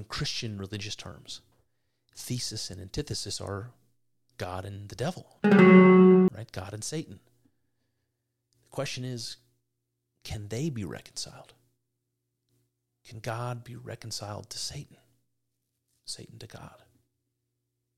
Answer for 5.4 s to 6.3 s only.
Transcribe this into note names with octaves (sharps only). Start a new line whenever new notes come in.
G#3
G3
F#3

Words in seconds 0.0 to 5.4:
Christian religious terms, thesis and antithesis are God and the devil,